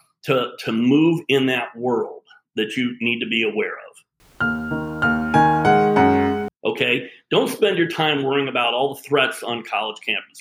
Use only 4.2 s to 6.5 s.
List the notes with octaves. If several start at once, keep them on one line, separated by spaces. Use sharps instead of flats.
D#2 F6
D#3
D#2 F6
D#3 G#5
G#3 F#5
F#2 F#5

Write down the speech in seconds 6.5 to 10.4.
Okay. Don't spend your time worrying about all the threats on college campus.